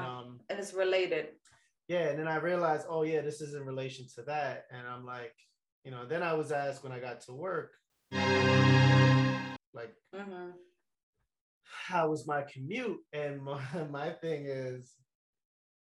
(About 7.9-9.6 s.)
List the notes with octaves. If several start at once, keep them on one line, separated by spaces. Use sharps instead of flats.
G2 C3 C5 G#5 A#5